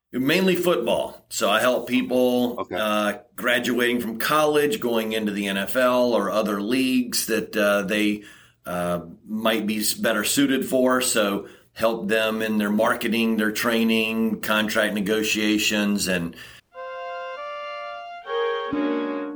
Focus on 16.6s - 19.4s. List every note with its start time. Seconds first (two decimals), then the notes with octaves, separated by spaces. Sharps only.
16.76 C5 F5
17.37 D5
18.27 G#4 A#4 C#5 G5
18.73 G#3 A#3 C#4 D4 F#4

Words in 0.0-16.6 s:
Mainly football. So I help people Okay. uh, graduating from college, going into the NFL or other leagues that uh, they uh, might be better suited for. So help them in their marketing, their training, contract negotiations, and